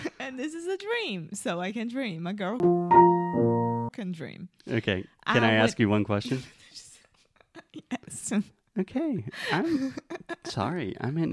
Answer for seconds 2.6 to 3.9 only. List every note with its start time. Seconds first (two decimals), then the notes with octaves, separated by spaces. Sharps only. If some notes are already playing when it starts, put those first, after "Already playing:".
Already playing: F3
2.90 F3 A#5
3.33 A#2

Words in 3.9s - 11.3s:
can dream. Okay, can I, I ask you one question? Yes. Okay, I'm sorry. I'm in